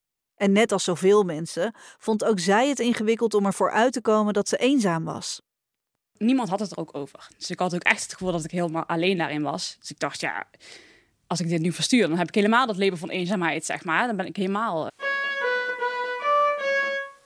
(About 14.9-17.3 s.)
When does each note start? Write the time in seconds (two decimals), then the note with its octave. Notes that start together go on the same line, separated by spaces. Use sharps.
15.01 C#5
15.41 B4
15.80 B4
16.20 D5
16.60 C#5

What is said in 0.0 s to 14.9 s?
En net als zoveel mensen vond ook zij het ingewikkeld om ervoor uit te komen dat ze eenzaam was niemand had het er ook over. Dus ik had ook echt het gevoel dat ik helemaal alleen daarin was. Dus ik dacht, ja, als ik dit nu verstuur, dan heb ik helemaal dat label van eenzaamheid, zeg maar. Dan ben ik helemaal.